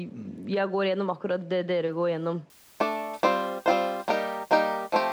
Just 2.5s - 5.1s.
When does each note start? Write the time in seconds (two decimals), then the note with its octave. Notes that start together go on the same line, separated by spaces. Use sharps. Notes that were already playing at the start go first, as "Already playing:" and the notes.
2.80 A3 D4 A4 D5
3.23 G3 C4 F4 C5
3.66 G3 C4 F4 C5
4.08 G3 A#3 D#4 G4 A#4
4.51 G3 A#3 D#4 G4 A#4
4.92 F3 A3 C4 G4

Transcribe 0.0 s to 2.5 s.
jeg går gjennom akkurat det dere går gjennom.